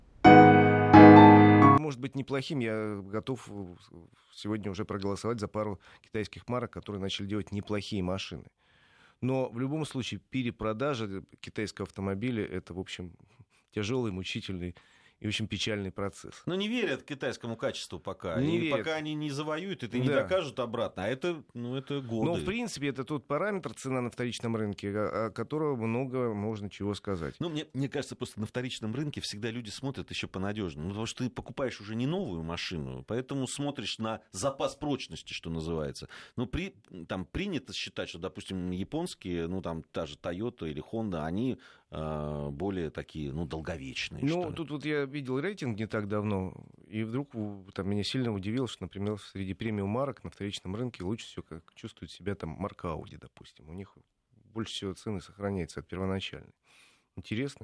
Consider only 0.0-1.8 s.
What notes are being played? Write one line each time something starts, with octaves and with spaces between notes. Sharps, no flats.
G#2 D#3 G#3 B3 F#5
G#2 D#3 G#3 B3 G#5
A5
C#3 C#6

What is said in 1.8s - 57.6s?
может быть неплохим. Я готов сегодня уже проголосовать за пару китайских марок, которые начали делать неплохие машины. Но в любом случае перепродажа китайского автомобиля это, в общем, тяжелый, мучительный и очень печальный процесс. Но не верят китайскому качеству пока. Не и верят. пока они не завоюют, это не да. докажут обратно. А это, ну, это годы. Но, в принципе, это тот параметр цена на вторичном рынке, о которого много можно чего сказать. Ну, мне, мне кажется, просто на вторичном рынке всегда люди смотрят еще по-надежному. Ну, потому что ты покупаешь уже не новую машину, поэтому смотришь на запас прочности, что называется. Ну, при, там принято считать, что, допустим, японские, ну, там, та же Toyota или Honda, они более такие, ну, долговечные. Ну, тут вот я видел рейтинг не так давно, и вдруг там, меня сильно удивило, что, например, среди премиум марок на вторичном рынке лучше всего как чувствует себя там марка Audi, допустим. У них больше всего цены сохраняется от первоначальной. Интересно,